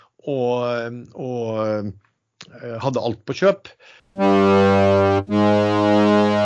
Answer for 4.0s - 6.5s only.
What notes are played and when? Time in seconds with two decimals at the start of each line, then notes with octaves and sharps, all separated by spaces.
4.18 G2 G3
5.29 G#2 G#3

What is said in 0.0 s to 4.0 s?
og, og eh, hadde alt på kjøp.